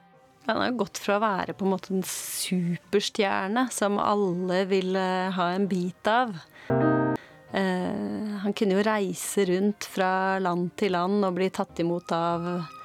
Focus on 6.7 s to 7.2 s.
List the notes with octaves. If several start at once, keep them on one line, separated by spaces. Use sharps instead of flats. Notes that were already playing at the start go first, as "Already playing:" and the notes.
Already playing: C3 A#3
D#4